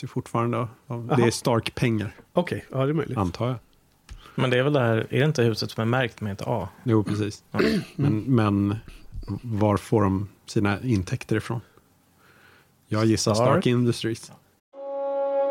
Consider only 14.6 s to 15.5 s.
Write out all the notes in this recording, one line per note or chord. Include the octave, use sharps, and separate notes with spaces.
C#4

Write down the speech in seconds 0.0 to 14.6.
ju fortfarande av... det är Stark-pengar, Okej, ja det är möjligt. antar jag. Men det är väl det här, är det inte huset som är märkt med ett A? Jo, precis. Men, men var får de sina intäkter ifrån? Jag gissar Stark. Stark Industries.